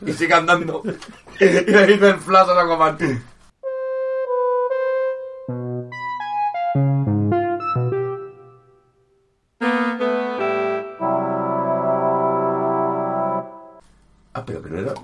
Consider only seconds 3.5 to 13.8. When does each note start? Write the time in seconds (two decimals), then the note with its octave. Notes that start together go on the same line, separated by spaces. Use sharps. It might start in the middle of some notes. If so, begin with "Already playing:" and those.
3.65 C5
4.27 B4
4.70 C5
5.48 B2
5.92 B5
6.20 G#5
6.54 F5
6.75 C#3
7.07 G#2
7.32 F4
7.60 E6
7.76 B2
7.92 G4
9.62 A#3 B3
10.00 A3 B3
10.38 A2 G3 E4 G4
11.01 C3 F#3 G3 E4